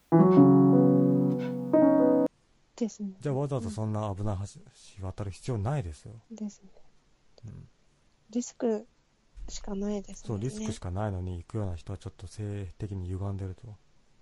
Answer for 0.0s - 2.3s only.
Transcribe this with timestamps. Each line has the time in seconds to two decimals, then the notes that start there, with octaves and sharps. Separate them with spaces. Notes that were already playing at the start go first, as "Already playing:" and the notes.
0.12 E3
0.19 F#3
0.37 C#3
0.73 B3
1.73 D#4
1.82 C#4
1.99 B3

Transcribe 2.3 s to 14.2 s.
ですね。じゃあわざわざそんな危ない橋渡る必要ないですよ、ですね。うん、リスクしかないですね。そうリスクしかないのに行くような人はちょっと性的に歪んでると